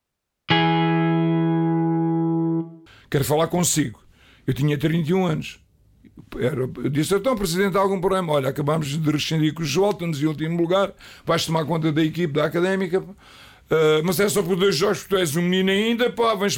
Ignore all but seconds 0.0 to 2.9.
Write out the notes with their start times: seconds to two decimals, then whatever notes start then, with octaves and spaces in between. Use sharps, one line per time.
0.50 E3 G#4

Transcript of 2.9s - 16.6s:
quer falar consigo. Eu tinha 31 anos. Era, eu disse, então, Presidente, há algum problema? Olha, acabámos de rescindir com o Joel, estamos em último lugar, vais tomar conta da equipe da Académica, ah, mas é só por dois jogos, porque tu és um menino ainda, pá, vens